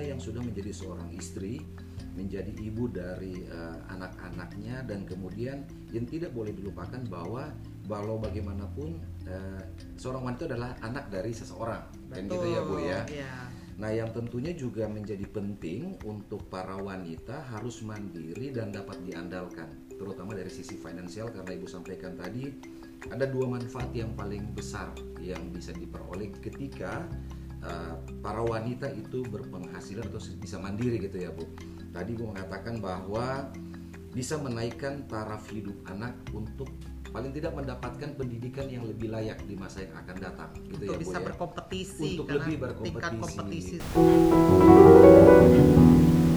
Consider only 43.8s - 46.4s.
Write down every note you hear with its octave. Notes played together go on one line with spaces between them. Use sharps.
E3 F#4
E3
E3 E4
F#2
E4
F#2 F#4
G4
F#2 A#4
B4
E3 C#5
D5
F#2
B4
E2 B4
D3
E2
E2